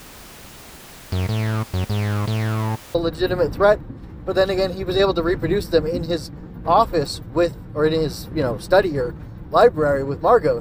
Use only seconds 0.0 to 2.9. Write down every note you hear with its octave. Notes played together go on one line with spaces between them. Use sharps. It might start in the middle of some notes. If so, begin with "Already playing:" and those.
F#2
A2
F#2
G#2
A2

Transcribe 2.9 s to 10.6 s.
legitimate threat, but then again, he was able to reproduce them in his office with, or in his, you know, study or library with Margo.